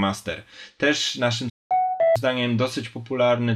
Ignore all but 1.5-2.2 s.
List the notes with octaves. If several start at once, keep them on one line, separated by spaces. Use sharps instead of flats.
F#5
E5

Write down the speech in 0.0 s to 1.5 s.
Master. Też naszym